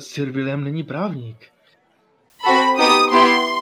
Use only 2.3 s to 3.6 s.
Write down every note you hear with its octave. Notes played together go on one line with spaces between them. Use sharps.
C4 F#4 A4 B5
B3 D#4 G4 D#6
B3 E4 G4 C6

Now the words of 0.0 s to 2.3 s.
Sir William není právník.